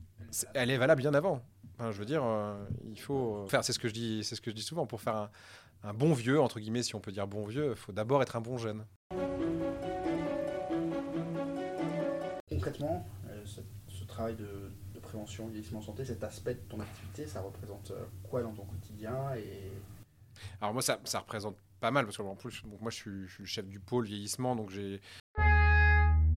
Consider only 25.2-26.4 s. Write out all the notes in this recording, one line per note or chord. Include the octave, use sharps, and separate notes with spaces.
D#2 G#4